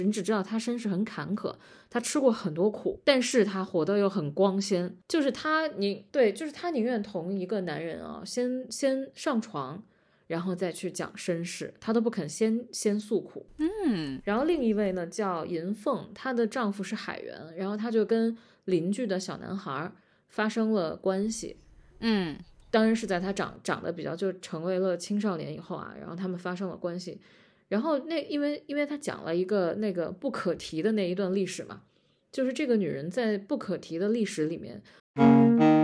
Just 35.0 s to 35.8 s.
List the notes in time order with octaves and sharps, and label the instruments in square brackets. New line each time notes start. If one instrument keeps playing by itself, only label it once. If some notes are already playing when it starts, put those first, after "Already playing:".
[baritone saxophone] C#3 [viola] A#3
[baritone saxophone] D#3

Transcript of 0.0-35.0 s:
你只知道他身世很坎坷，他吃过很多苦，但是他活得又很光鲜。就是他，你对，就是他宁愿同一个男人啊，先先上床。然后再去讲身世，她都不肯先先诉苦。嗯，然后另一位呢叫银凤，她的丈夫是海员，然后她就跟邻居的小男孩发生了关系。嗯，当然是在她长长得比较就成为了青少年以后啊，然后他们发生了关系。然后那因为因为她讲了一个那个不可提的那一段历史嘛，就是这个女人在不可提的历史里面，